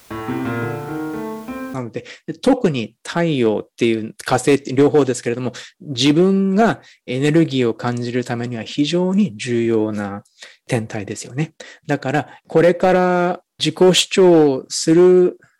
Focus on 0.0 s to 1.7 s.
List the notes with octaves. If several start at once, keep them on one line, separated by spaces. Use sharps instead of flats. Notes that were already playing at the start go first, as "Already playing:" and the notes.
A2
C3
A#2
D3
D#3
A3
C4